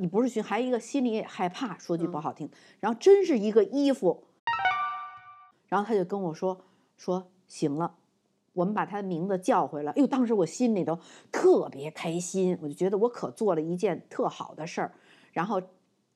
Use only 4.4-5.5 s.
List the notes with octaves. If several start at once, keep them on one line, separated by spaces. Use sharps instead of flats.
A#5
E6
G5
F#5
D6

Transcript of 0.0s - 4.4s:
你不是熏，还一个心里也害怕，说句不好听。然后真是一个衣服，